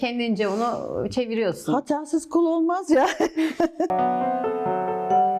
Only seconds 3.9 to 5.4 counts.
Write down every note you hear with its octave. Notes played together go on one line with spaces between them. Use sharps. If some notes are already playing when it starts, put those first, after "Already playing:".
Already playing: F#3 D4 E5 F#5
B3
C4
A4
F#3
A4
G3 F#5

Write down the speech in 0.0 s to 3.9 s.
kendince onu çeviriyorsun. Hatasız kul olmaz ya.